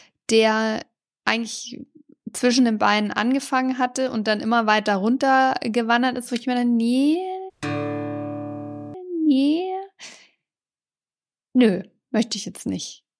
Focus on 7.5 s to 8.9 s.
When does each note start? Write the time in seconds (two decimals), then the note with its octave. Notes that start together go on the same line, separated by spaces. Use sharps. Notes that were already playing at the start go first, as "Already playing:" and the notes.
7.63 A2 D3